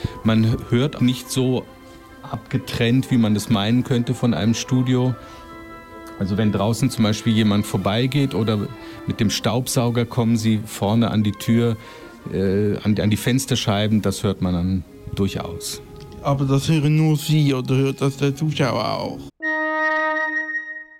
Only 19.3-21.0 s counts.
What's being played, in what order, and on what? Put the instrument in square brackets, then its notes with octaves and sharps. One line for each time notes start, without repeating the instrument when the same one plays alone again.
[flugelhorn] D#4 [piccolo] A#6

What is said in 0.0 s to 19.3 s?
man hört nicht so abgetrennt, wie man das meinen könnte von einem Studio. Also wenn draußen zum Beispiel jemand vorbeigeht oder mit dem Staubsauger kommen sie vorne an die Tür, äh, an, an die Fensterscheiben, das hört man dann durchaus. Aber das hören nur Sie oder hört das der Zuschauer auch?